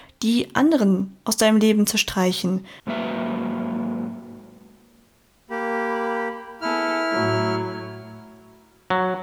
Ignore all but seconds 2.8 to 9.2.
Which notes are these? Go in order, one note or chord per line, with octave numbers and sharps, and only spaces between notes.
G#2 F#3 A#3 B4 E5
A#3 G4 B5
B3 E4 G#4 A4 F6
A2 F#3
F#3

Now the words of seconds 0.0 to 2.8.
die anderen aus deinem Leben zu streichen,